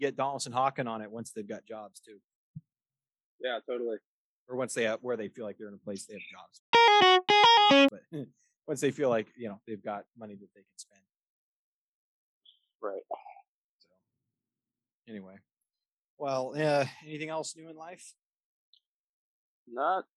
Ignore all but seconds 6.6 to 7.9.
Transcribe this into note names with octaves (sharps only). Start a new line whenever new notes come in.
A#4
G#4
F#4
G#4
A#4
G#4
C#4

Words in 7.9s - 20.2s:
but once they feel like you know they've got money that they can spend. Right. So anyway, well, uh, anything else new in life? Not